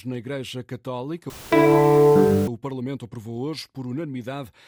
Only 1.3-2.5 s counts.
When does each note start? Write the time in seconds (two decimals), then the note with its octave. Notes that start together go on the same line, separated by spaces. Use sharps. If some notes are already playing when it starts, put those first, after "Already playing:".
1.52 D3 E4 A4
2.16 G2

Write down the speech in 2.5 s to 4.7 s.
O Parlamento aprovou hoje, por unanimidade,